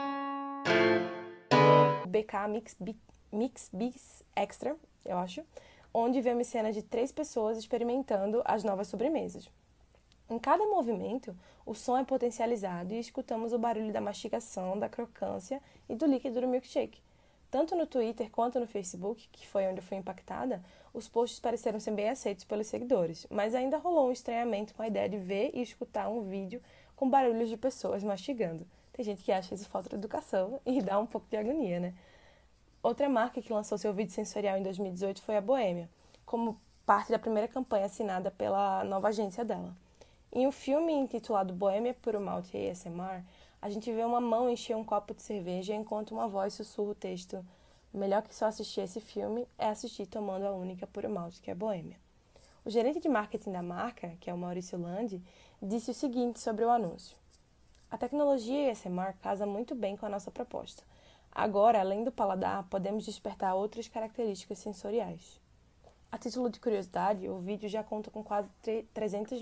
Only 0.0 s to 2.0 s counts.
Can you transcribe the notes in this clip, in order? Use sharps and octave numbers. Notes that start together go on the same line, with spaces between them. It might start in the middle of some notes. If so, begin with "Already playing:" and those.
Already playing: C#4
A2 F3 A3
D3 G#3 B3